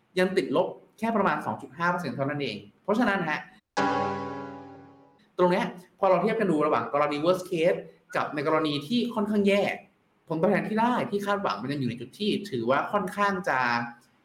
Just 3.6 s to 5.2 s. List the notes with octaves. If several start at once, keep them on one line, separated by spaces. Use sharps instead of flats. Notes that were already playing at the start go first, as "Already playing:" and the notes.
G2 C#3 G3 C#4 B4 G#5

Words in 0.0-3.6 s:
ยังติดลบแค่ประมาณ 2.5%เท่านั้นเอง เพราะฉะนั้นฮะ